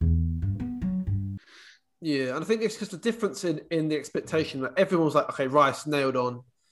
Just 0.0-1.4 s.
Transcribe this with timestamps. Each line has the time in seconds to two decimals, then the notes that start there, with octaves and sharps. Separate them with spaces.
0.01 E2
0.42 G2
0.60 B3
0.82 F#3
1.07 G2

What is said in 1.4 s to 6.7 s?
Yeah, and I think it's just a difference in in the expectation that everyone was like, okay, Rice nailed on,